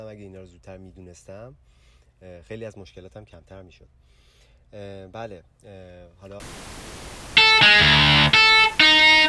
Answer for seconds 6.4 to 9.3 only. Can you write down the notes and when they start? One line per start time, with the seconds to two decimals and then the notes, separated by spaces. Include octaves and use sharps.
7.38 A4
7.62 G#3
7.80 D2
8.34 A4
8.80 D#4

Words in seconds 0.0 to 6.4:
اگه اینا رو زودتر می‌دونستم خیلی از مشکلاتم کمتر می‌شد. بله حالا